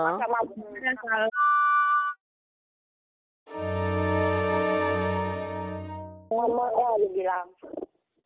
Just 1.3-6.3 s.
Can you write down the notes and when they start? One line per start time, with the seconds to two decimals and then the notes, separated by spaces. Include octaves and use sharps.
1.34 D6 F#6
3.53 F#2 D#4 A4 D5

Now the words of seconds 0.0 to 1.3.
Masak mama,